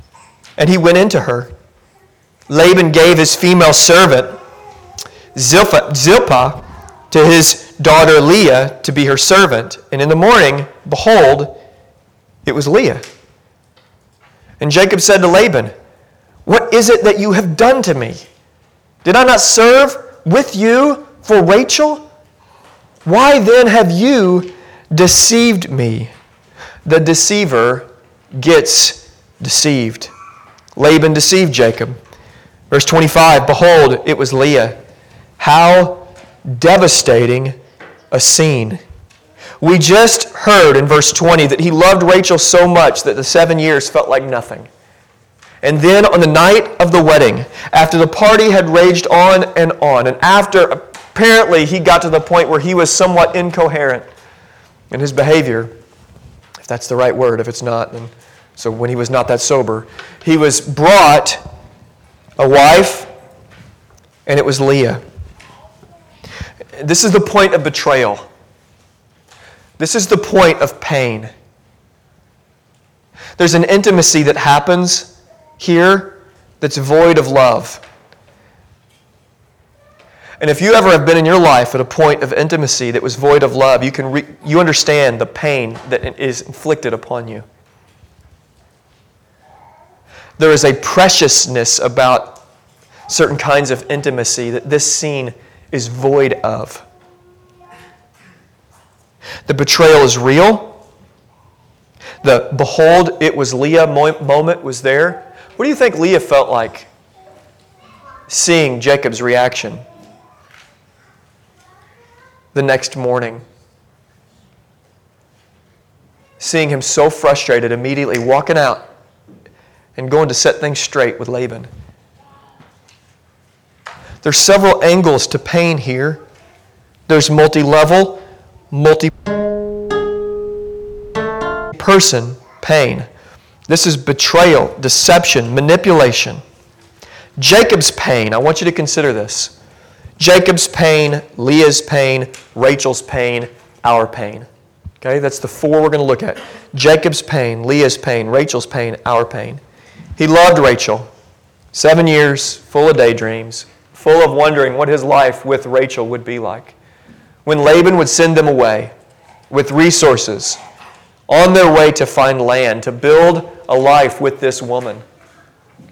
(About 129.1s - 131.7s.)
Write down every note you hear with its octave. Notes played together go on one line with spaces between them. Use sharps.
G#3
G#4
A3
F4